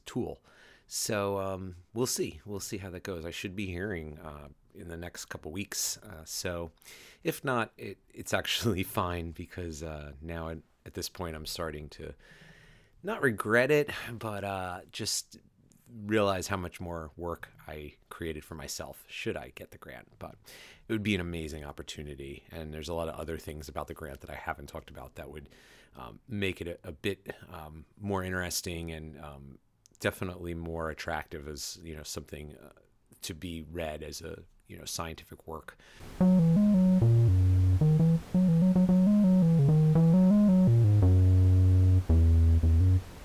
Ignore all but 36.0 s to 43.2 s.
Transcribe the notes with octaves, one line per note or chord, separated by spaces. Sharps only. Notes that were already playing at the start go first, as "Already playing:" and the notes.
F#3
E3
G#3
F#3
A#2
F#2
D#3
E3
F#3
E3
F#3
F#3
F#3
G#3
F#3
E3
C#3
D#3
E3
F#3
G#3
F#3
A#2
G#2
F#2
E2
E2
F#2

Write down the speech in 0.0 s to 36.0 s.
tool. So um, we'll see. We'll see how that goes. I should be hearing uh, in the next couple weeks. Uh, so if not, it, it's actually fine because uh, now at, at, this point I'm starting to not regret it, but uh, just realize how much more work I created for myself should I get the grant. But it would be an amazing opportunity. And there's a lot of other things about the grant that I haven't talked about that would um, make it a, a bit um, more interesting and um, definitely more attractive as you know something uh, to be read as a you know scientific work.